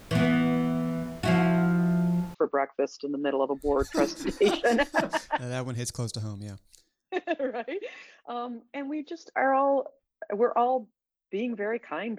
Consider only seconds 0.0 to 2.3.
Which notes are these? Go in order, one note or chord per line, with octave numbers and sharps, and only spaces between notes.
E3 B3
F3 E4 F#4